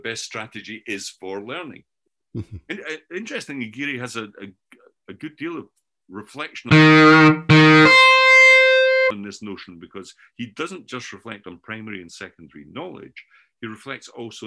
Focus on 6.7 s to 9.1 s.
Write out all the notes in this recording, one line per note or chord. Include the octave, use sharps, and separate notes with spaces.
D#3
D#3
C5